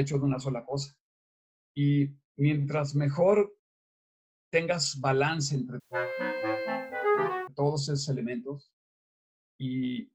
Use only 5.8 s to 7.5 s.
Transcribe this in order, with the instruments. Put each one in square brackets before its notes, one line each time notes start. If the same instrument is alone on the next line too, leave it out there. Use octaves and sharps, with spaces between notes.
[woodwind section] B2 C5
F#3 B3 D#4
A2
E3 A3 C4
F2 B4
G#4
C#3 E3 A3 D4 G4
F4
F#4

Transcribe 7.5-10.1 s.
todos esos elementos y,